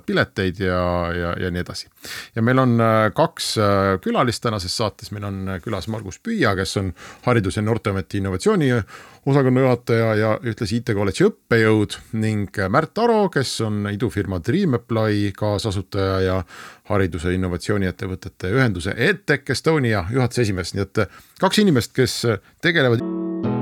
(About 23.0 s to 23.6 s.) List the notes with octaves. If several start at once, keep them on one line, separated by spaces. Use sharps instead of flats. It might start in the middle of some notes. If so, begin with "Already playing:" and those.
Already playing: F#3 A3 E4
B2 G#3 B3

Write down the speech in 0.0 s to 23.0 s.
pileteid ja, ja, ja nii edasi. ja meil on äh, kaks äh, külalist tänases saates, meil on äh, külas Margus Püüa, kes on Haridus- ja Noorteameti innovatsiooni osakonna juhataja ja ühtlasi IT-kolledži õppejõud ning Märt Aro, kes on idufirma Dreamapply kaasasutaja ja hariduse innovatsiooniettevõtete ühenduse EdTech Estonia juhatuse esimees, nii et kaks inimest, kes tegelevad